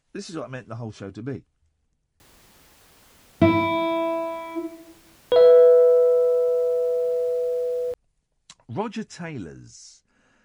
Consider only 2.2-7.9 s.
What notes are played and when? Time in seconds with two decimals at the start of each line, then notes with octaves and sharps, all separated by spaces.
3.42 E4
5.32 B4 E5